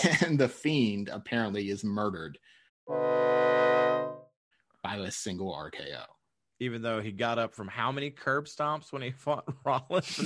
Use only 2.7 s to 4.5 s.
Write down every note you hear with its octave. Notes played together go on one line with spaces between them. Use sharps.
B2 D3 B4 C5 D#5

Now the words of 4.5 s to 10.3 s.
by a single RKO. even though he got up from how many curb stomps when he fought Rollins in